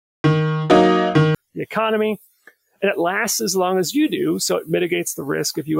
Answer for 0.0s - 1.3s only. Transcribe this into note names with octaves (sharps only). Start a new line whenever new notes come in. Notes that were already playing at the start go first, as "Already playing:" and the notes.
D#3
F#3 A#3 D#4
D#3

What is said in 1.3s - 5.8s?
the economy. And it lasts as long as you do, so it mitigates the risk of you